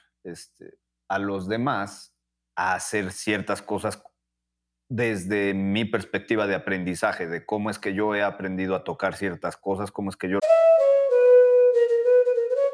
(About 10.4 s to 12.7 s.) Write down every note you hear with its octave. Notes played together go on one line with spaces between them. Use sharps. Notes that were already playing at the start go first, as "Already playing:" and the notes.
D#5
E5
C#5
B4
A#4
A#4
B4
B4
A#4
B4
C#5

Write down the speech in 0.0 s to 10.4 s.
este, a los demás a hacer ciertas cosas desde mi perspectiva de aprendizaje, de cómo es que yo he aprendido a tocar ciertas cosas, cómo es que yo